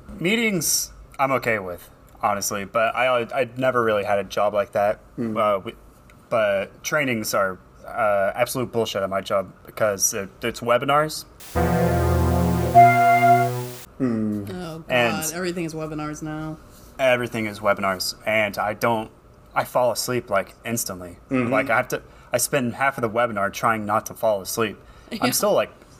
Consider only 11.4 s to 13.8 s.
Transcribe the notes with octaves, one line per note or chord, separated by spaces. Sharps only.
E2 B2 F3
B2 F5